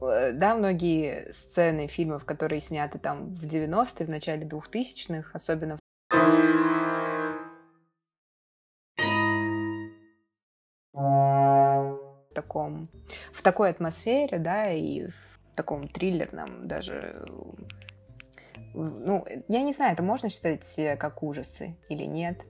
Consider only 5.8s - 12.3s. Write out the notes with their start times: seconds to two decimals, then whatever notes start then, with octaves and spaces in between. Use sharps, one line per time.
6.11 D#3 E3 E4 C5 D#6 A6
8.99 G#2 E4 D#5 A#5 B5
10.97 C#3